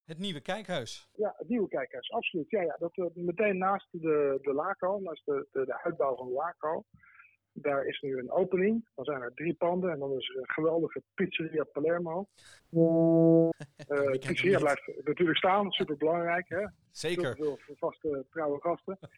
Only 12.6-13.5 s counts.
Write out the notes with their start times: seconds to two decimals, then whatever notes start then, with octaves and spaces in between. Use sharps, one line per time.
12.75 E3